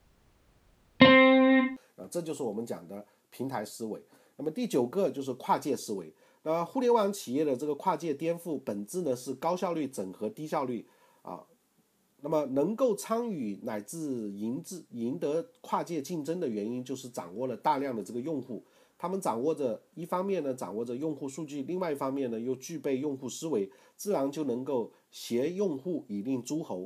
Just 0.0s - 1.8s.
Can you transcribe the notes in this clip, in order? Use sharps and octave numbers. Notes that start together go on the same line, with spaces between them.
C4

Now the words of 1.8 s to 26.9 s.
啊，这就是我们讲的平台思维。那么第九个就是跨界思维。那互联网企业的这个跨界颠覆本质呢是高效率整合低效率啊。那么能够参与乃至赢至赢得跨界竞争的原因，就是掌握了大量的这个用户。他们掌握着一方面呢掌握着用户数据，另外一方面呢又具备用户思维，自然就能够挟用户以令诸侯。